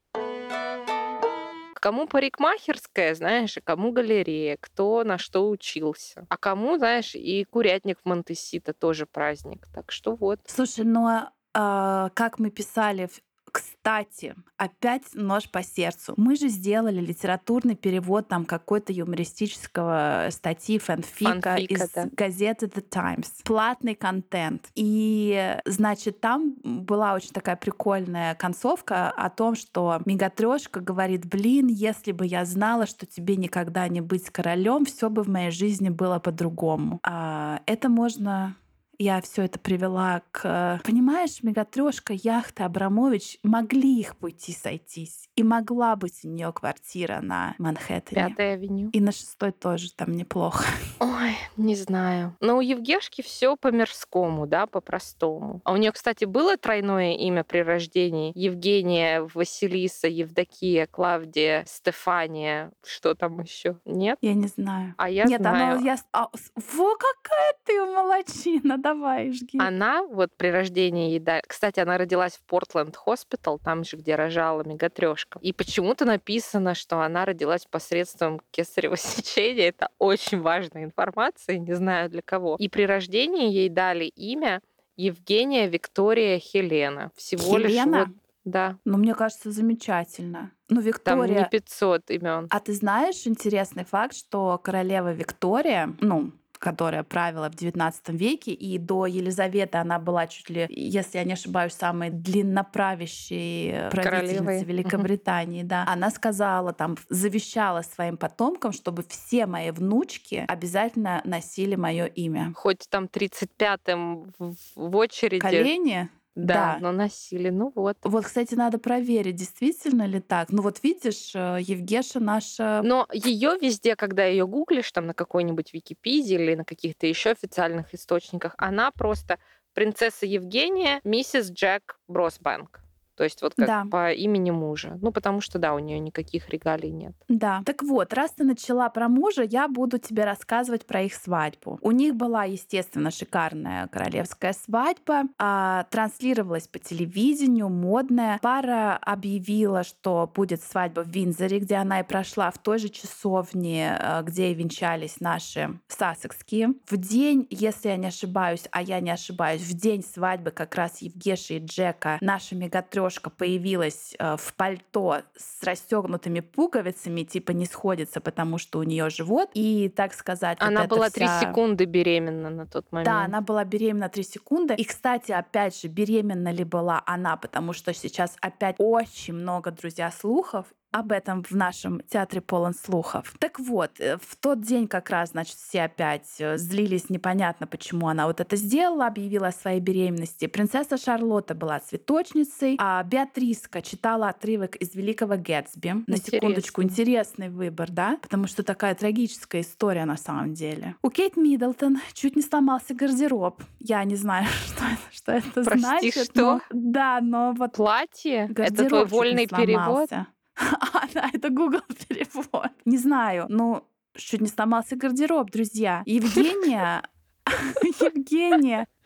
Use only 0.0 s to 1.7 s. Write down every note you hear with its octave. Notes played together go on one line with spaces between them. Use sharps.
A3 B3 B4
D5 E5 F#5
A4 D#5 D6
E4 A#4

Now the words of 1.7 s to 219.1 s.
Кому парикмахерская, знаешь, а кому галерея, кто на что учился. А кому, знаешь, и курятник в Монтесита тоже праздник. Так что вот. Слушай, ну а, а как мы писали кстати, опять нож по сердцу. Мы же сделали литературный перевод там какой-то юмористического статьи фанфика, фанфика из да. газеты The Times. Платный контент. И, значит, там была очень такая прикольная концовка о том, что Мегатрешка говорит, блин, если бы я знала, что тебе никогда не быть королем, все бы в моей жизни было по-другому. А это можно я все это привела к... Понимаешь, мегатрешка, яхта, Абрамович могли их пути сойтись. И могла быть у нее квартира на Манхэттене. Пятая авеню. И на шестой тоже там неплохо. Ой, не знаю. Но у Евгешки все по-мирскому, да, по-простому. А у нее, кстати, было тройное имя при рождении. Евгения, Василиса, Евдокия, Клавдия, Стефания. Что там еще? Нет? Я не знаю. А я Нет, знаю. Она, я... А, во, какая ты молодчина! Давай, жги. Она вот при рождении ей Кстати, она родилась в Портленд Хоспитал, там же, где рожала мегатрешка. И почему-то написано, что она родилась посредством кесарево сечения. Это очень важная информация, не знаю для кого. И при рождении ей дали имя Евгения Виктория Хелена. Всего Хелена? лишь вот да. Ну, мне кажется, замечательно. Ну, Виктория... Там не 500 имен. А ты знаешь интересный факт, что королева Виктория, ну, которая правила в XIX веке, и до Елизаветы она была чуть ли, если я не ошибаюсь, самой длинноправящей правительницей Великобритании. Да. Она сказала, там, завещала своим потомкам, чтобы все мои внучки обязательно носили мое имя. Хоть там 35-м в очереди. Колени? Да, да, но носили. Ну вот. Вот, кстати, надо проверить, действительно ли так. Ну вот видишь, э, Евгеша наша. Но ее везде, когда ее гуглишь, там на какой-нибудь Википедии или на каких-то еще официальных источниках, она просто принцесса Евгения, миссис Джек Бросбанк. То есть вот как да. по имени мужа. Ну, потому что, да, у нее никаких регалий нет. Да. Так вот, раз ты начала про мужа, я буду тебе рассказывать про их свадьбу. У них была, естественно, шикарная королевская свадьба. А, транслировалась по телевидению, модная. Пара объявила, что будет свадьба в Винзоре, где она и прошла, в той же часовне, э, где и венчались наши сассекские. В день, если я не ошибаюсь, а я не ошибаюсь, в день свадьбы как раз Евгеши и Джека наша мегатрёшка девушка появилась э, в пальто с расстегнутыми пуговицами, типа не сходится, потому что у нее живот. И, так сказать, она вот была три вся... секунды беременна на тот момент. Да, она была беременна три секунды. И, кстати, опять же, беременна ли была она, потому что сейчас опять очень много, друзья, слухов, об этом в нашем театре полон слухов. Так вот, э, в тот день как раз, значит, все опять э, злились непонятно, почему она вот это сделала, объявила о своей беременности. Принцесса Шарлотта была цветочницей, а Беатриска читала отрывок из Великого Гэтсби. На Интересно. секундочку, интересный выбор, да? Потому что такая трагическая история на самом деле. У Кейт Миддлтон чуть не сломался гардероб. Я не знаю, что это, что это Прости, значит. что? Но, да, но вот... Платье? Это твой вольный перевод? А, да, это Google перевод. Не знаю, но чуть не сломался гардероб, друзья. Евгения, Евгения